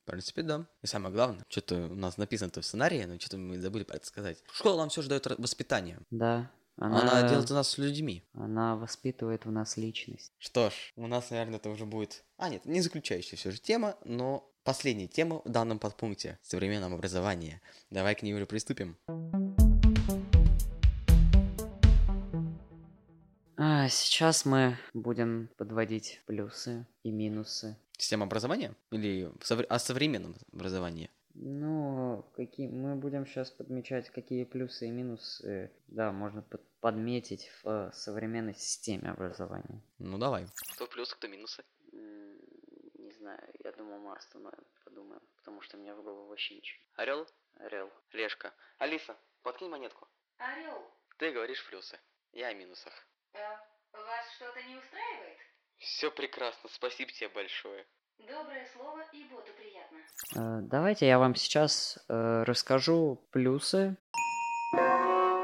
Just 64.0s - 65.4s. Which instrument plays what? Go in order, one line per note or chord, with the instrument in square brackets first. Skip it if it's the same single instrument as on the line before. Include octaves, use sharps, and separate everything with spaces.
[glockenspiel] A#5 D#7
[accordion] B3 F#4 [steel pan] F4 C5
[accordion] F#3 [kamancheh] F#4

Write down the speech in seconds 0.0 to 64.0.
В принципе, да. И самое главное, что-то у нас написано-то в сценарии, но что-то мы забыли про это сказать. Школа нам все же дает воспитание. Да. Она... она делает у нас с людьми. Она воспитывает в нас личность. Что ж, у нас, наверное, это уже будет... А, нет, не заключающая все же тема, но последняя тема в данном подпункте современном образовании. Давай к ней уже приступим. А, сейчас мы будем подводить плюсы и минусы Система образования? Или о современном образовании? Ну, какие мы будем сейчас подмечать, какие плюсы и минусы, да, можно под, подметить в э, современной системе образования. Ну давай. Кто плюсы, кто минусы? Не знаю, я думал, мы остановим, подумаем, потому что у меня в голову вообще ничего. Орел? Орел. Лешка. Алиса, подкинь монетку. Орел. Ты говоришь плюсы, я о минусах. А, вас что-то не устраивает? Все прекрасно, спасибо тебе большое. Доброе слово и боту приятно. Э, давайте я вам сейчас э, расскажу плюсы.